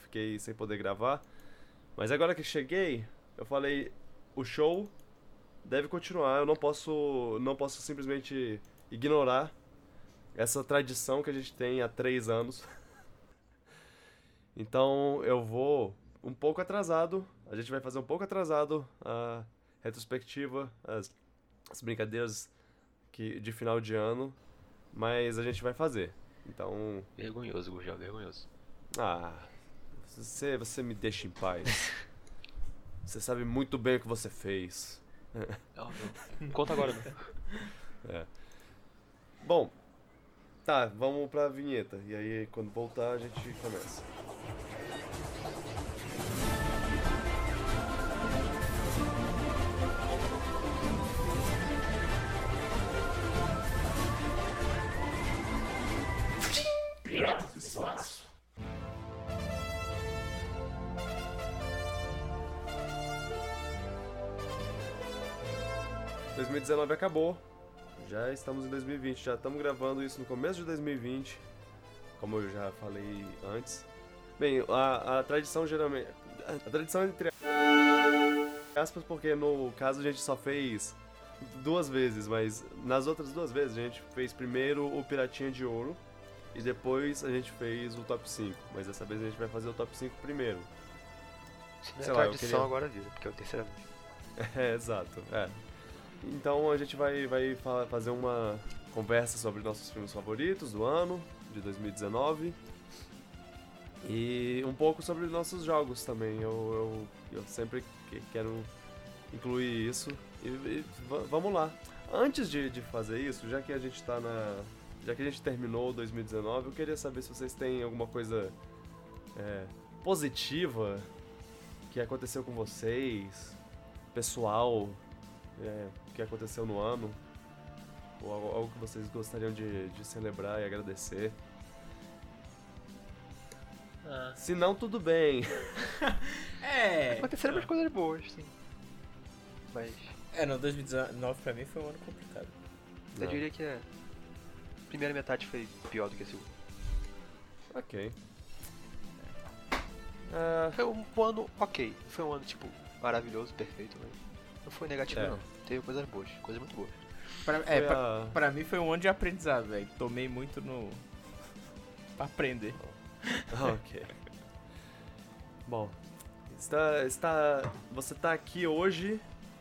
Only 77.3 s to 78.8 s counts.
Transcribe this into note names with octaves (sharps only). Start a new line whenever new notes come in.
D4 A4 F#5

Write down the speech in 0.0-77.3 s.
fiquei sem poder gravar. Mas agora que cheguei, eu falei, o show deve continuar, eu não posso, não posso simplesmente ignorar essa tradição que a gente tem há três anos. Então eu vou um pouco atrasado, a gente vai fazer um pouco atrasado a retrospectiva, as, as brincadeiras que, de final de ano, mas a gente vai fazer. Então, Vergonhoso, Gurgel, vergonhoso. ah, você, você me deixa em paz. Você sabe muito bem o que você fez. Não, não. Conta agora, né? É. Bom, tá, vamos pra vinheta. E aí, quando voltar, a gente começa. Piratas 2019 acabou. Já estamos em 2020, já estamos gravando isso no começo de 2020, como eu já falei antes. Bem, a, a tradição geralmente. A tradição entre